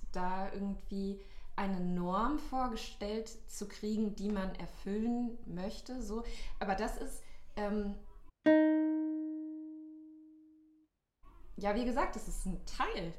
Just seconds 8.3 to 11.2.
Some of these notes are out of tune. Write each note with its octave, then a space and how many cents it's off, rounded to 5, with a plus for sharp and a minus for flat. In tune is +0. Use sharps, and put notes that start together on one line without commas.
D#4 +5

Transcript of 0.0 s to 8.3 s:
da irgendwie eine Norm vorgestellt zu kriegen, die man erfüllen möchte. So. Aber das ist, ähm,